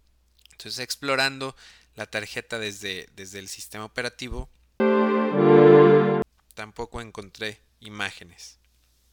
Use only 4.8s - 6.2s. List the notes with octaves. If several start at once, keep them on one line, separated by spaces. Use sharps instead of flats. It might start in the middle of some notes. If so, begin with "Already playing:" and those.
Already playing: A3 D4 G4 C5
D3 G3 A#3 F4 A4